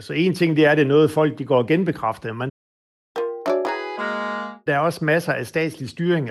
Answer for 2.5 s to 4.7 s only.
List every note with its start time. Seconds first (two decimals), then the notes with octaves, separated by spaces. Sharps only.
3.16 F4 G4 A#4
3.46 D4 F#4 G#4 C#5 D5 E5
3.65 E4 F#4 G#4 B4 G5 A#5
3.97 G#3 A#3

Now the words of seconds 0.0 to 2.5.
Så en ting, det er, at det er noget, folk de går og genbekræfter, men